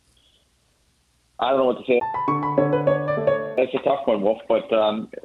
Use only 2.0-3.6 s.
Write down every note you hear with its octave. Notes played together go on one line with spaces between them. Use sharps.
A5
B5
D3 C#6
B5
D3 C#5
B4
D4 C#5
D5
A3
C#5